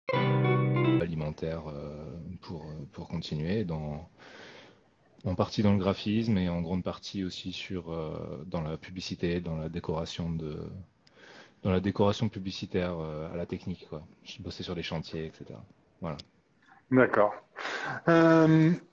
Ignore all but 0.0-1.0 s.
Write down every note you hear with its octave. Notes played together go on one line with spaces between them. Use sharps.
C5
C3 D#3 G3 B3 B4
F#4
F4
E4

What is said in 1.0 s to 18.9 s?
alimentaires pour pour continuer dans en partie dans le graphisme et en grande partie aussi sur euh, dans la publicité, dans la décoration de dans la décoration publicitaire euh, à la technique quoi. Je bossais sur des chantiers, etc. Voilà. D'accord. Euh,